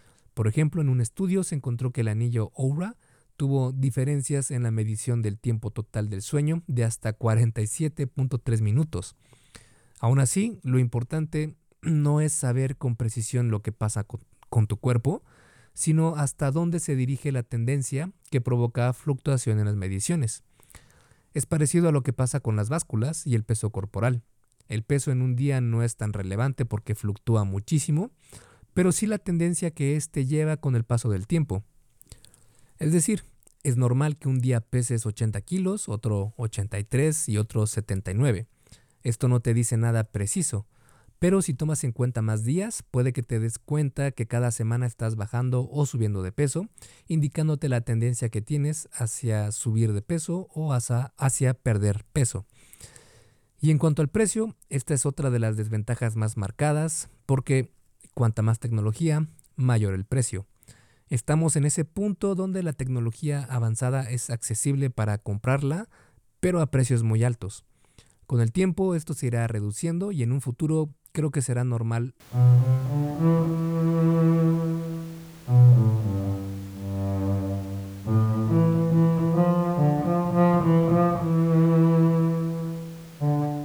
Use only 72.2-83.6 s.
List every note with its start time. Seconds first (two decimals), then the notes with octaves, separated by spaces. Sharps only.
72.32 B2
72.61 C3
72.89 D3
73.18 E3
73.47 E3
75.47 B2
75.76 A2
76.04 G2
76.76 G2
78.05 A2
78.48 E3
78.91 E3
79.34 F3
79.77 D3
80.06 F3
80.34 F3
80.63 E3
80.91 F3
81.20 E3
83.21 D3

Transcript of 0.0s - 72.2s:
Por ejemplo, en un estudio se encontró que el anillo Oura tuvo diferencias en la medición del tiempo total del sueño de hasta 47.3 minutos. Aún así, lo importante no es saber con precisión lo que pasa con, tu cuerpo, sino hasta dónde se dirige la tendencia que provoca fluctuación en las mediciones. Es parecido a lo que pasa con las básculas y el peso corporal. El peso en un día no es tan relevante porque fluctúa muchísimo, pero sí la tendencia que éste lleva con el paso del tiempo. Es decir, es normal que un día peses 80 kilos, otro 83 y otro 79. Esto no te dice nada preciso, pero si tomas en cuenta más días, puede que te des cuenta que cada semana estás bajando o subiendo de peso, indicándote la tendencia que tienes hacia subir de peso o hacia, perder peso. Y en cuanto al precio, esta es otra de las desventajas más marcadas, porque cuanta más tecnología, mayor el precio. Estamos en ese punto donde la tecnología avanzada es accesible para comprarla, pero a precios muy altos. Con el tiempo esto se irá reduciendo y en un futuro creo que será normal